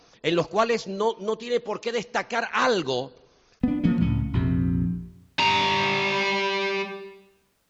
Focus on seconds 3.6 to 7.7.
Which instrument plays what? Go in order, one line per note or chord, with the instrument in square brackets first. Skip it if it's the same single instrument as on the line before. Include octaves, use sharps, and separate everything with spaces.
[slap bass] B3 D4
F3 A#3 C#4
C#2 A2 C#4
A#1 F2 C3
[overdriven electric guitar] G3 A#5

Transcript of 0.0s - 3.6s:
en los cuales no, no tiene por qué destacar algo